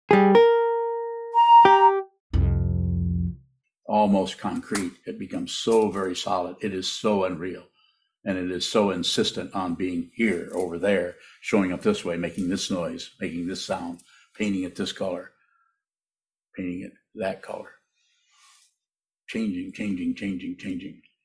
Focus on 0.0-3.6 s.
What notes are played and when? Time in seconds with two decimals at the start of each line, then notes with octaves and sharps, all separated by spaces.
0.11 G3 G#4
0.35 A#4
1.33 A#5
1.65 G4
2.33 C2 F2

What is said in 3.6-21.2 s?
almost concrete. It becomes so very solid. It is so unreal. And it is so insistent on being here, over there, showing up this way, making this noise, making this sound, painting it this color, painting it that color changing, changing, changing, changing.